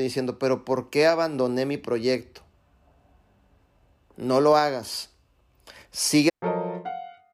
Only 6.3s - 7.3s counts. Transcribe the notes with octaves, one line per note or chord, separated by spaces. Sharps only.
F3 F#3 A4 A#4 C#5 D#5
F5 F#5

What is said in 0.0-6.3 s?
y diciendo, pero ¿por qué abandoné mi proyecto? No lo hagas. Sigue